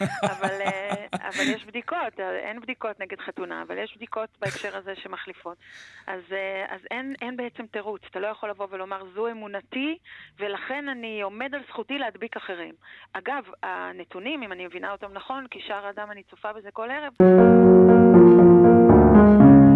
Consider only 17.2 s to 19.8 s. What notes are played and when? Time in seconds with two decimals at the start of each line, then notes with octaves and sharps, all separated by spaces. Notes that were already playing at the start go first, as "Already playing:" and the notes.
Already playing: F#3
17.38 A#3
17.63 F#3
17.89 A#3
18.14 F3
18.39 F3
18.64 A#3
18.89 D2
19.15 G#3
19.40 C#3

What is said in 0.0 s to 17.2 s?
אבל, אה, אבל יש בדיקות, אין בדיקות נגד חתונה, אבל יש בדיקות בהקשר הזה שמחליפות. אז, אה, אז אין, אין בעצם תירוץ, אתה לא יכול לבוא ולומר, זו אמונתי, ולכן אני עומד על זכותי להדביק אחרים. אגב, הנתונים, אם אני מבינה אותם נכון, כי שער אדם אני צופה בזה כל ערב,